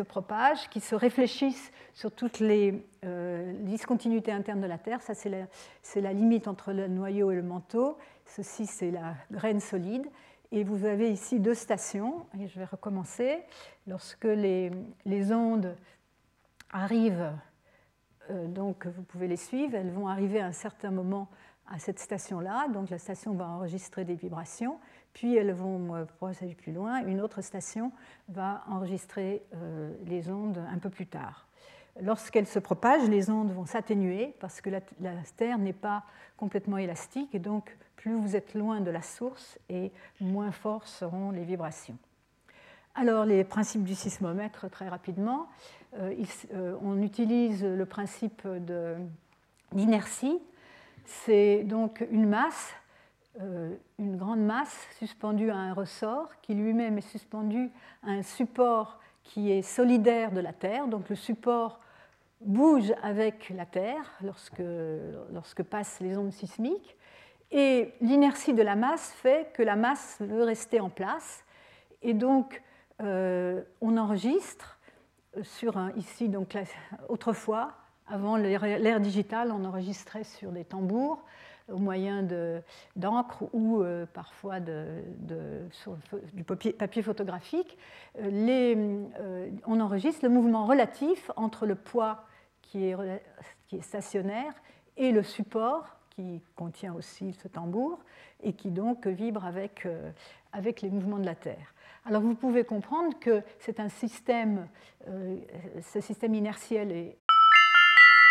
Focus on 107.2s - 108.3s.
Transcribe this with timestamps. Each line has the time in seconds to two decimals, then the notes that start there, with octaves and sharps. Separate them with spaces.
107.29 E6
107.52 A6 C7 F7
107.75 F6
107.97 B6 F7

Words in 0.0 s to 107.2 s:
propagent, qui se réfléchissent sur toutes les discontinuités internes de la Terre. Ça, c'est la, la, limite entre le noyau et le manteau. Ceci, c'est la graine solide. Et vous avez ici deux stations, et je vais recommencer. Lorsque les, les ondes arrivent, euh, donc vous pouvez les suivre, elles vont arriver à un certain moment à cette station-là, donc la station va enregistrer des vibrations, puis elles vont euh, procéder plus loin, une autre station va enregistrer euh, les ondes un peu plus tard. Lorsqu'elles se propagent, les ondes vont s'atténuer parce que la, la Terre n'est pas complètement élastique et donc plus vous êtes loin de la source et moins fortes seront les vibrations. Alors les principes du sismomètre, très rapidement, euh, euh, on utilise le principe d'inertie. C'est donc une masse, euh, une grande masse suspendue à un ressort qui lui-même est suspendu à un support qui est solidaire de la Terre. Donc le support bouge avec la Terre lorsque, lorsque passent les ondes sismiques. Et l'inertie de la masse fait que la masse veut rester en place. Et donc, euh, on enregistre sur un, ici, donc autrefois, avant l'ère digitale, on enregistrait sur des tambours au moyen d'encre ou euh, parfois de, du papier, photographique. Euh, on enregistre le mouvement relatif entre le poids qui est stationnaire et le support qui contient aussi ce tambour et qui donc vibre avec, euh, avec les mouvements de la Terre. Alors vous pouvez comprendre que c'est un système, euh, ce système inertiel est,